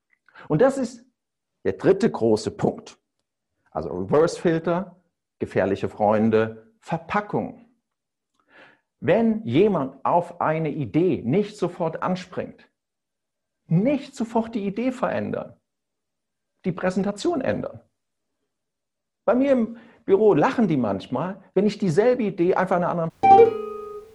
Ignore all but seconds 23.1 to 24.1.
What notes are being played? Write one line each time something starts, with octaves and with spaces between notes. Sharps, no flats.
G5
G4
A#4
G#4